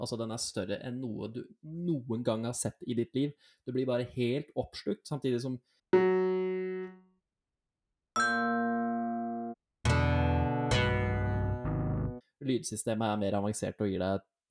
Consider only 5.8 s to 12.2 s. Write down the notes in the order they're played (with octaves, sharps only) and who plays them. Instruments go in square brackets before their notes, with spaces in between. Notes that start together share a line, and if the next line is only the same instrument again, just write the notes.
[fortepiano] F#3
[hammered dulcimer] A#2 [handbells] E6 G6
[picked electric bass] E2 [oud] B2 D3
[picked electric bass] B1 G2 G#3 [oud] B2
[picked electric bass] G#1 C3 D#3